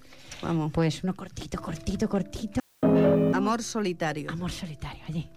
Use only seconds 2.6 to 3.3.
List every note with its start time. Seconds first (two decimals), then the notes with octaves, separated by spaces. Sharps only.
2.83 E3 G#3 C4 D#5
3.04 D5